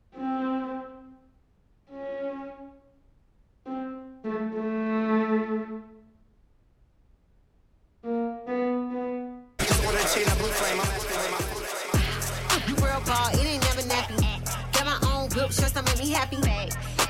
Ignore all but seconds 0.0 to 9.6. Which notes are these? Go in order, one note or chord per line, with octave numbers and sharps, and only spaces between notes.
C4
C#4
C4
A3
A3
A#3
B3
B3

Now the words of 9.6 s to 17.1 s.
Just order a chicken, a blue flame. I'm Real ball, it ain't never nappy. Got my own whip, shirts that make me happy. I